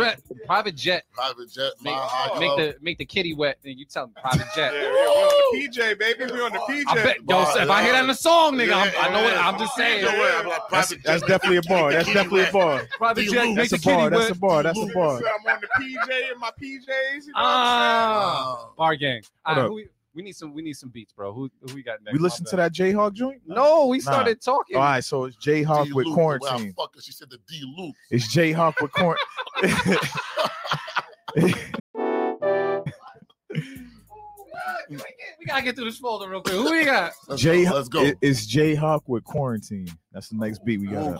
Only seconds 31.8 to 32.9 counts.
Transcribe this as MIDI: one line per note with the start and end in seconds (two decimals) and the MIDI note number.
31.96 32.29 59
31.96 32.29 61
31.96 32.29 64
31.96 32.29 66
31.96 32.29 67
31.96 32.29 69
32.41 32.76 47
32.41 32.76 52
32.41 32.76 67
32.41 32.76 74